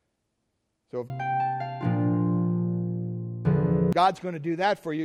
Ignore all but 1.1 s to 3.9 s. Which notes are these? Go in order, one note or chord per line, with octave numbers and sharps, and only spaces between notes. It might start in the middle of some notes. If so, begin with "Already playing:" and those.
Already playing: C3 A#3 E4 F5
G5
A5
F5
A#2 F3 A#3 D4 F4
E2 D3 F3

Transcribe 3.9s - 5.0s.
God's going to do that for you,